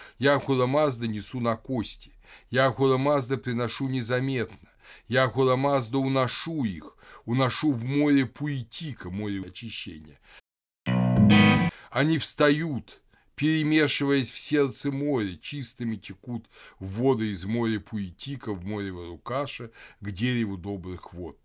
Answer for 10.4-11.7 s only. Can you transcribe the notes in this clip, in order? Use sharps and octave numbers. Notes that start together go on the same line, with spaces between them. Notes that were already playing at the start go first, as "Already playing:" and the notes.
B1
G#2 G#3
D#3 B3
F3